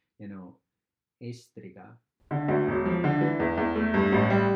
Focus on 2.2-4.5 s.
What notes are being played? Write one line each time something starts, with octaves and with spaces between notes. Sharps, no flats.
D3
D2
E1
F3
D3
E3
E2
E2
A3
G2
A1
G3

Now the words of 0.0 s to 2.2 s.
ja no Estriga